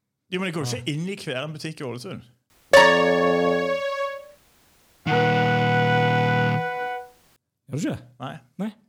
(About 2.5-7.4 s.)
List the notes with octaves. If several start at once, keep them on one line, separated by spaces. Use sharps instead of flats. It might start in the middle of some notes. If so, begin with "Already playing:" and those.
F2 C#5 D5 A#5
A#2 D#3 B4 F#5